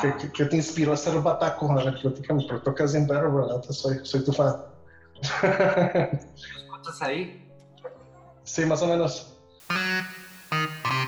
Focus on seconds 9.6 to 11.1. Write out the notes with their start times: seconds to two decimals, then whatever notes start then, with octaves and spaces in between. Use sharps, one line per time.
9.70 F3
9.75 F#3
10.52 D#3
10.85 A#2
10.91 C3